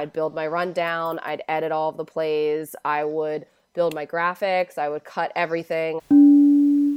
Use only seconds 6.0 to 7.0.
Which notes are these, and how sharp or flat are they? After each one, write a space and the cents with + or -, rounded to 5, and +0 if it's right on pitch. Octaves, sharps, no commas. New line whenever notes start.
D4 -35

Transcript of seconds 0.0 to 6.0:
I'd build my rundown. I'd edit all of the plays. I would build my graphics. I would cut everything.